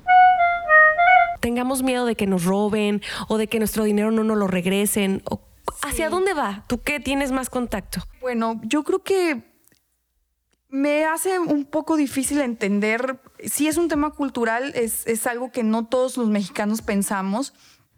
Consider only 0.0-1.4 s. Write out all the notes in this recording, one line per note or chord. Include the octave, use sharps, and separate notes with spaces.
F#5
F5
D#5
F5
F#5
F5